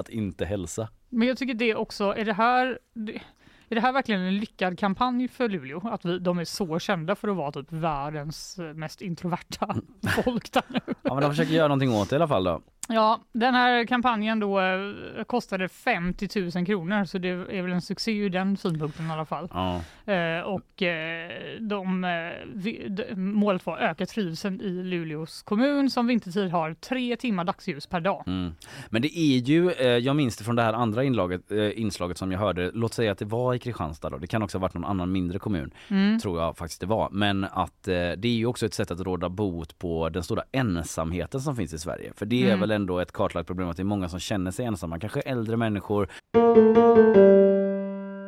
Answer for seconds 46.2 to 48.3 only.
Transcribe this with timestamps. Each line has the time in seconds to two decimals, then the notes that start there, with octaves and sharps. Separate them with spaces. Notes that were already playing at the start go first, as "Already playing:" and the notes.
46.34 A#3
46.55 A3
46.75 A#3
46.95 A3
47.14 G3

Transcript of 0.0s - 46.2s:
att inte hälsa. Men jag tycker det också, är det här är det här verkligen en lyckad kampanj för Luleå? Att vi, de är så kända för att vara typ världens mest introverta folk där nu. Ja men de försöker göra någonting åt det i alla fall då. Ja, den här kampanjen då eh, kostade 50 000 kronor så det är väl en succé ur den synpunkten i alla fall. Ja. Eh, och eh, de, eh, de, målet var öka trivseln i Luleås kommun som vintertid har tre timmar dagsljus per dag. Mm. Men det är ju, eh, jag minns det från det här andra inlaget, inslaget som jag hörde, låt säga att det var i Kristianstad då, det kan också ha varit någon annan mindre kommun, Mm. tror jag faktiskt det var. Men att det är ju också ett sätt att råda bot på den stora ensamheten som finns i Sverige. För det är Mm. väl ändå ett kartlagt problem att det är många som känner sig ensamma, kanske äldre människor,